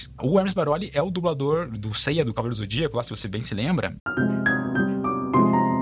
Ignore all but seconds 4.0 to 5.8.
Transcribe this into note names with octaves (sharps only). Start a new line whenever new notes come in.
F6
C3 F3 G#3 G6
G#6
C3 G3 G6
D6
C3 F3 G#3 C6
A#5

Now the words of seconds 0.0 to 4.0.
o Hermes Baroli é o dublador do Seiya do Cavaleiro do Zodíaco, lá se você bem se lembra.